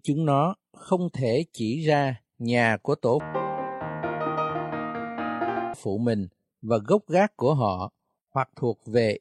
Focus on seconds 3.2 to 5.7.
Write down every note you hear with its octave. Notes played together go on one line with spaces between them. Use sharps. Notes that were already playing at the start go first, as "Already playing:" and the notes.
Already playing: D#2
G3 G4 C5
C4
D#2
D#2 F4 A#4
A#4 D#5
D#3
A#4 D#5
D#2
F4
A#3 D#4
A#3
A#2 D#4
A#2 F4
G4
F4